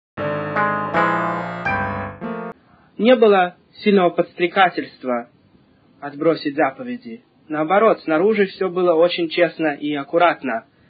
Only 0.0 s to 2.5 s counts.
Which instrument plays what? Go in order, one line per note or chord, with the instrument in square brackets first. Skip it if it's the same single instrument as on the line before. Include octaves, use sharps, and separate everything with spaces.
[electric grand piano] G#1 D3 D5
[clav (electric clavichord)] G#3
[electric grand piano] A#1 F3 [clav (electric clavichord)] E3 G#3
[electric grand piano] G1 C#2 B5 [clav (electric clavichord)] G5
[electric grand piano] F3 A3 A#3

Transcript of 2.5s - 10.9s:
не было сильного подстрекательства отбросить заповеди. Наоборот, снаружи все было очень честно и аккуратно.